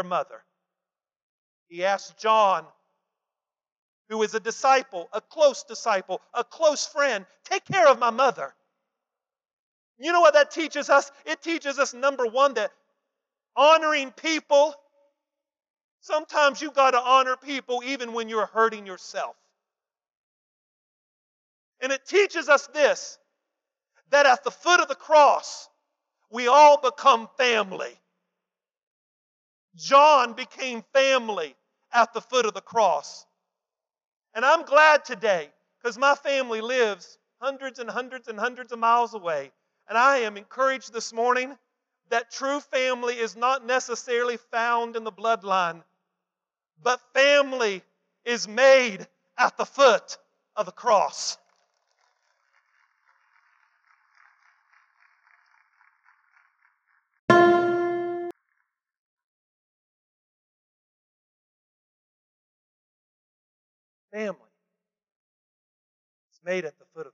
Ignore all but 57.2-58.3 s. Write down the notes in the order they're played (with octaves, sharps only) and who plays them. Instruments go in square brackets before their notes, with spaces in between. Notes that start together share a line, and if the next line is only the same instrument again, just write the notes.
[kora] F4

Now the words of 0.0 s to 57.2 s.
mother. He asked John who is a disciple, a close disciple, a close friend. Take care of my mother. You know what that teaches us? It teaches us, number one, that honoring people, sometimes you got to honor people even when you're hurting yourself. And it teaches us this that at the foot of the cross, we all become family. John became family at the foot of the cross. And I'm glad today because my family lives hundreds and hundreds and hundreds of miles away. And I am encouraged this morning that true family is not necessarily found in the bloodline, but family is made at the foot of the cross.